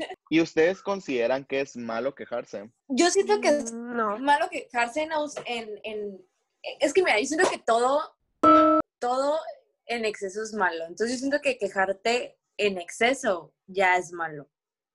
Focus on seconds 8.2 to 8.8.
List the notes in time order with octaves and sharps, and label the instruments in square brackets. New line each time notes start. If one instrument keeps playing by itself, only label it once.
[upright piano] D#4 [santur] E5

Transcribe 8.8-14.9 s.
todo en exceso es malo. Entonces yo siento que quejarte en exceso ya es malo.